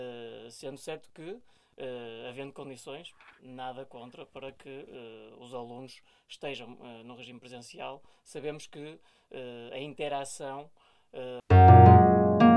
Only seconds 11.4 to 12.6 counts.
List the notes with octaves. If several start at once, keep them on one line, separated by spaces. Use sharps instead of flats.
F#2
A#2
G#3
A#3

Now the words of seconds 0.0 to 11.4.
sendo certo que uh, havendo condições, nada contra para que uh, os alunos estejam uh, no regime presencial. Sabemos que a interação